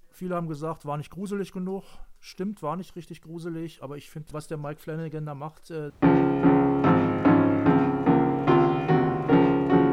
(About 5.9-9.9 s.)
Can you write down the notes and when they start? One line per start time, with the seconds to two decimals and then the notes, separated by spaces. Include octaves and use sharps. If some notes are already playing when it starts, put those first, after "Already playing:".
6.02 C#2 C#3 F3
6.43 C#2 C#3 F3
6.84 G#1 G#2 F3 C4
7.25 G#1 G#2 F3 C#4
7.66 C#2 C#3 F3 C4
8.06 C#2 C#3 F3 A#3
8.47 C#2 C3 D#3 F4
8.88 C#2 C3 D#3 F#4
9.29 C#2 C#3 F3 A#4
9.70 C#3 F3 F#4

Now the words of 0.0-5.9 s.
Viele haben gesagt, war nicht gruselig genug. Stimmt, war nicht richtig gruselig, aber ich finde, was der Mike Flanagan da macht, äh,